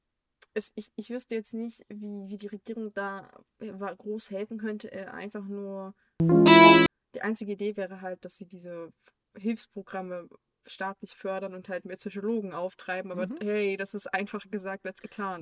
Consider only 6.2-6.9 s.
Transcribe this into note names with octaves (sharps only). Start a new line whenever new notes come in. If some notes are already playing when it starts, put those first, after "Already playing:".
Already playing: E3
G#3 C#4 F4
E3 E4
G#3 C#4 F4